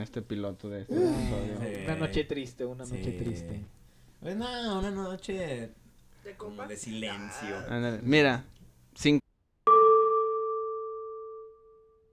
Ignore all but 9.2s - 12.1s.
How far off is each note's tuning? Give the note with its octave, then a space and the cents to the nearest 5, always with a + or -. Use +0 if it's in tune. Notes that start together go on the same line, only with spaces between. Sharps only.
A4 +10 D6 +0